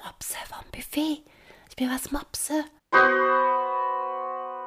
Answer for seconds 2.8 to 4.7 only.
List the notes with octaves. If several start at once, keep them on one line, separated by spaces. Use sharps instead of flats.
B3 F#4 C5 C6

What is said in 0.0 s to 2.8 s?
mopse vom Buffet. Ich mir was mopse.